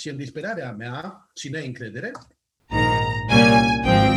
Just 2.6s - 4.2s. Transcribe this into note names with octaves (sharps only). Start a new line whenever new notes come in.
A#1 G#2 D#3 A#5
C2 A#2 G3 A#3 C#4 G#5
G#1 G2 F3 C4 G5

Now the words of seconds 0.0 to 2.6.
Și în disperarea mea și neîncredere,